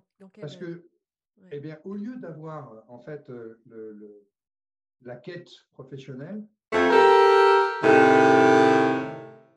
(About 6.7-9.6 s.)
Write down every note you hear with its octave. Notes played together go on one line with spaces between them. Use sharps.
F2 A3
G4 A4 A#4
A2 C3 D#3